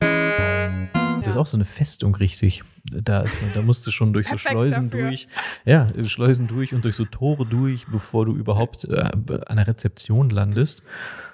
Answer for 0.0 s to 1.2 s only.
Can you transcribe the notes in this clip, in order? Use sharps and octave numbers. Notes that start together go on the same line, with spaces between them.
E3 G#3 C#4
F#2
E3 A#3 B3 F4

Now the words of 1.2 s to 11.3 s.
Das ist auch so eine Festung, richtig. Da, ist, da musst du schon durch so Schleusen dafür. durch. Ja, Schleusen durch und durch so Tore durch, bevor du überhaupt äh, an der Rezeption landest.